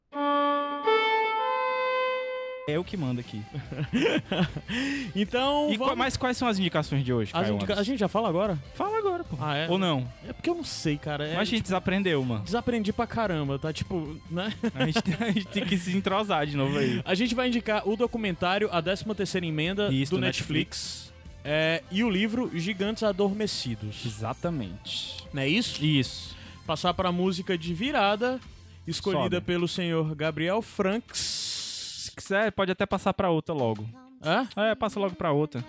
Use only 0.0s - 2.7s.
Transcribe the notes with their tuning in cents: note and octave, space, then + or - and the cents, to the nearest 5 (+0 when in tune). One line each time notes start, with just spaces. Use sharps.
D4 -35
A4 +5
C5 -35